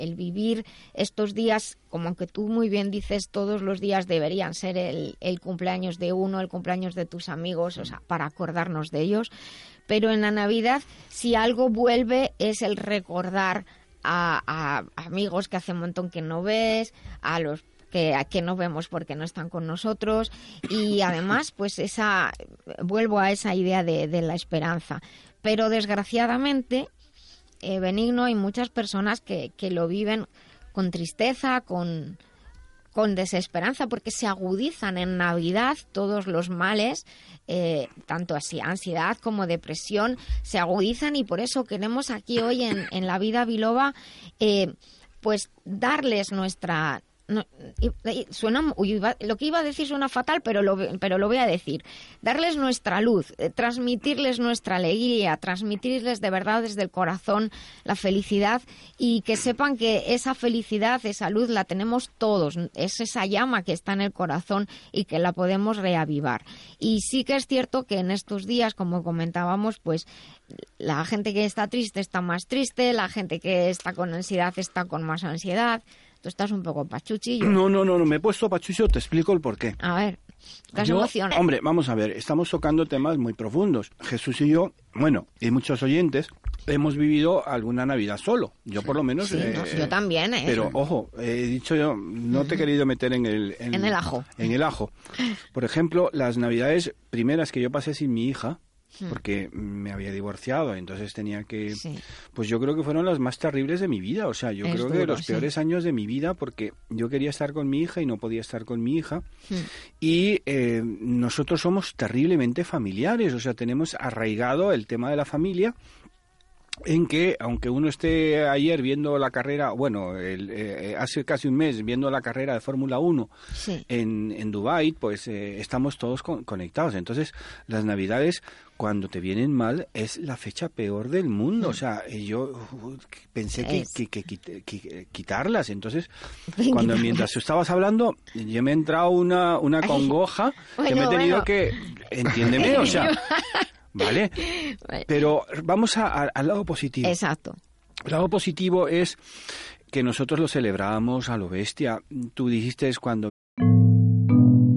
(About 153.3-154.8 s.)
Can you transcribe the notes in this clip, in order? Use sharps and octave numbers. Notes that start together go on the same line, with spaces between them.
A2 F3 B3
B2 G#3 B3 D4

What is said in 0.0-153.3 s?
el vivir estos días, como que tú muy bien dices, todos los días deberían ser el, el cumpleaños de uno, el cumpleaños de tus amigos, o sea, para acordarnos de ellos. Pero en la Navidad, si algo vuelve, es el recordar a, a amigos que hace un montón que no ves, a los que, a que no vemos porque no están con nosotros. Y además pues esa vuelvo a esa idea de, de la esperanza. Pero desgraciadamente eh, Benigno. Hay muchas personas que, que lo viven con tristeza con con desesperanza porque se agudizan en Navidad todos los males, eh, tanto así ansiedad como depresión, se agudizan y por eso queremos aquí hoy en, en la vida biloba eh, pues darles nuestra no, suena lo que iba a decir suena fatal pero lo pero lo voy a decir. Darles nuestra luz eh, transmitirles nuestra alegría transmitirles de verdad desde el corazón la felicidad y que sepan que esa felicidad esa luz la tenemos todos. Es esa llama que está en el corazón y que la podemos reavivar. Y sí que es cierto que en estos días como comentábamos pues la gente que está triste está más triste la gente que está con ansiedad está con más ansiedad Tú estás un poco pachuchillo. No, no, no, no, me he puesto pachucho, te explico el porqué. A ver, las Yo-. Hombre, vamos a ver, estamos tocando temas muy profundos. Jesús y yo, bueno, y muchos oyentes, hemos vivido alguna Navidad solo. Yo por lo menos... Sí, no, yo también, ¿eh? Pero, ojo, he dicho yo, no te he querido meter en el... En el ajo. En el ajo. Por ejemplo, las Navidades primeras que yo pasé sin mi hija. Porque me había divorciado, entonces tenía que... Sí. Pues yo creo que fueron las más terribles de mi vida, o sea, yo Es creo que los sí. peores años de mi vida, porque yo quería estar con mi hija y no podía estar con mi hija. Hmm. Y eh, nosotros somos terriblemente familiares, o sea, tenemos arraigado el tema de la familia en que, aunque uno esté ayer viendo la carrera, bueno, el, eh, hace casi un mes viendo la carrera de Fórmula 1 Sí. en, en Dubái, pues eh, estamos todos con- conectados. Entonces, las Navidades, cuando te vienen mal, es la fecha peor del mundo. O sea, eh, yo uh, pensé que, que- que que quitarlas. Entonces, cuando mientras tú estabas hablando, yo me ha entrado una, una Ay. congoja que me he tenido bueno. que... Entiéndeme, o sea... ¿Vale? Pero vamos a- a- al lado positivo. Exacto. El lado positivo es que nosotros lo celebrábamos a lo bestia. Tú dijiste cuando